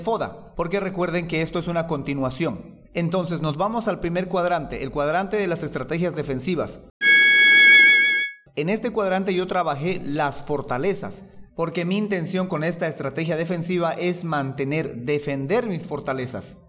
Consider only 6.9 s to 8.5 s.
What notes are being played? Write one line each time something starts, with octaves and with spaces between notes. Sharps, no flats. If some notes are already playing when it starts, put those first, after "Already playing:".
G#6 C#7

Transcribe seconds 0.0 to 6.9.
FODA, porque recuerden que esto es una continuación. Entonces nos vamos al primer cuadrante, el cuadrante de las estrategias defensivas.